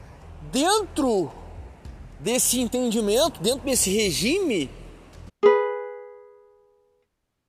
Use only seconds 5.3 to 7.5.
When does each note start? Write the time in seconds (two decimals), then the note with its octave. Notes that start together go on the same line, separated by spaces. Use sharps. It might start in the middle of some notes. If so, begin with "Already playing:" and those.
5.43 G#4 B4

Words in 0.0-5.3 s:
dentro desse entendimento, dentro desse regime,